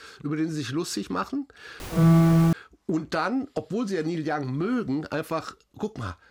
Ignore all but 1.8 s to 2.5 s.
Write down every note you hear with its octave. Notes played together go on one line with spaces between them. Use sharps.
E3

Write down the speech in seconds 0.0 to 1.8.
über den sie sich lustig machen,